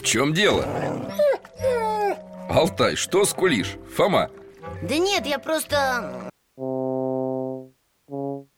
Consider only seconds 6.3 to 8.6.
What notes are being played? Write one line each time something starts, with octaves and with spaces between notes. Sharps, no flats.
C3
C#3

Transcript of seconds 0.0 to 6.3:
чем дело? Алтай, что скулишь? Фома, Да нет, я просто,